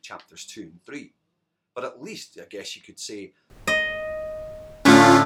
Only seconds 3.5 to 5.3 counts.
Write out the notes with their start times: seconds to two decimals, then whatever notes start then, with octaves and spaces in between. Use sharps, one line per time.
3.67 D#5
4.85 A2 D3 A3 C#4 F4